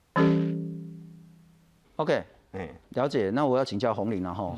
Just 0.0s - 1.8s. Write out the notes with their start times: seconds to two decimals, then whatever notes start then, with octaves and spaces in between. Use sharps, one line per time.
0.16 E3 G3 C#4 G4 A4